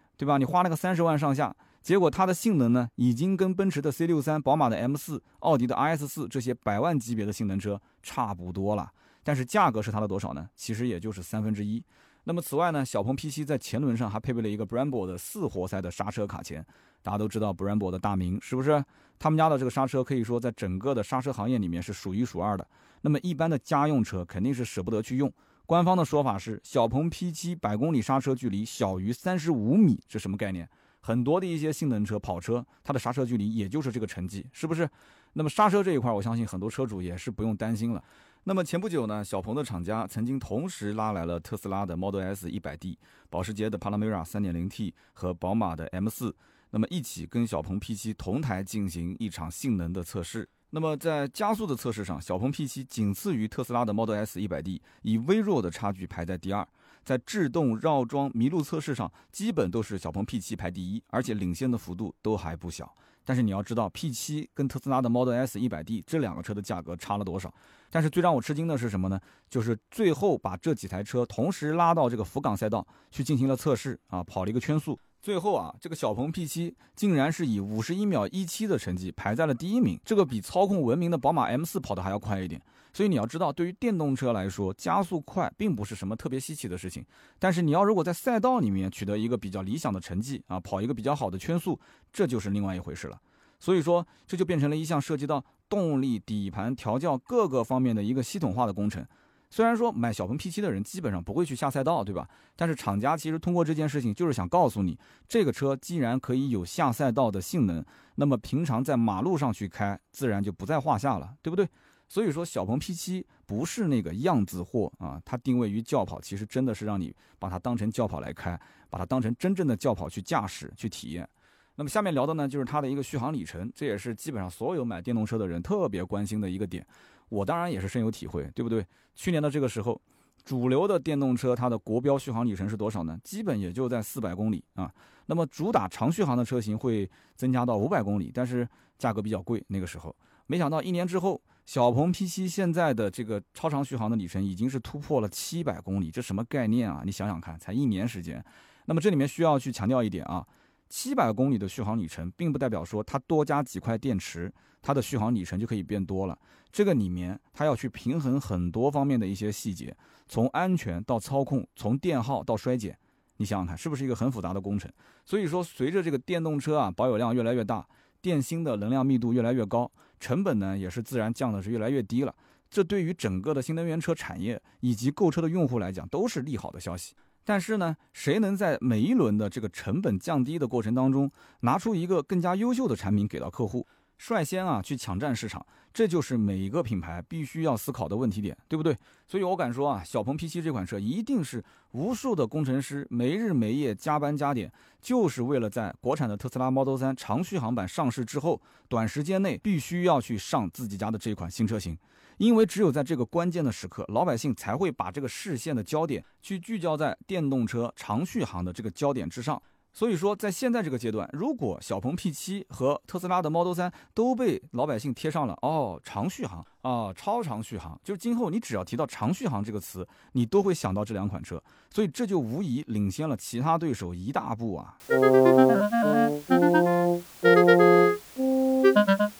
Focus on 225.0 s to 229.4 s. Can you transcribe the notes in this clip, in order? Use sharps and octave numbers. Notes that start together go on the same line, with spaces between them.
C3 A#4
G#4
G4
F4
C4
A#3
G3
G#3
A#3
D3 G#3
A#3
F3 C4
D4
D#4
F4
F3 A#4
G#4
A#4
G#4
C4
G4
G#3
G3
G#3